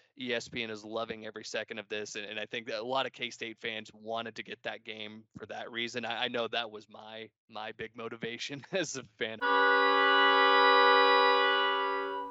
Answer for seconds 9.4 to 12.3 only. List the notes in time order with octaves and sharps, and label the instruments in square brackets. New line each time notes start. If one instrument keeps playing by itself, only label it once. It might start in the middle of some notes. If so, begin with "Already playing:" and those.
[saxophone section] C#4 G4 B4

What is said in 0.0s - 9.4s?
ESPN is loving every second of this. And, and I think that a lot of K State fans wanted to get that game for that reason. I, I, know that was my my big motivation as a fan.